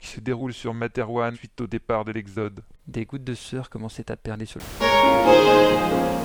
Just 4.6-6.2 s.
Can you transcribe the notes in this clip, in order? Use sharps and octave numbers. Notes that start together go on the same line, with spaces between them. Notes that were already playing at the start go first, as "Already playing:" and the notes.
G#3 A#4 C#5
C#4 F4
D#3 G#4 C5
G#3 D#4
F3
A#3 C#4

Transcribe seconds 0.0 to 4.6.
qui se déroulent sur Materwan suite au départ de l'Exode? Des gouttes de sueur commençaient à perler sur